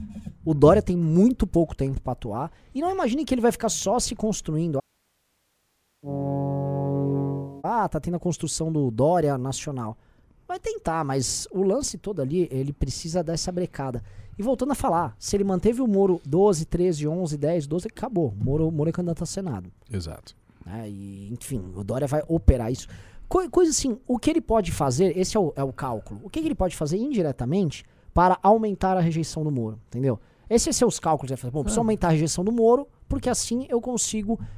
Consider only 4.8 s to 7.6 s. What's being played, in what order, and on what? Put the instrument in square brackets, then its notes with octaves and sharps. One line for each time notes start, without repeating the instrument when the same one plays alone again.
[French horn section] F#2 C#3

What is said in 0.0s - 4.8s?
O Dória tem muito pouco tempo pra atuar. E não imagine que ele vai ficar só se construindo.